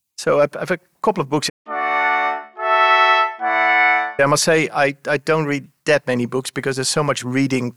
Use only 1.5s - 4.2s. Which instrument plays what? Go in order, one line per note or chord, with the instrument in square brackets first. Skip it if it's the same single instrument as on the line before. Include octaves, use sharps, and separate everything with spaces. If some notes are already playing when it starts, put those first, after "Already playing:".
[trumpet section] A3 D4 F#4 D5 F#5
F#4 A4 E5
A3 E4 D5 F#5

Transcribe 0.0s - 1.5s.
So I have a couple of books.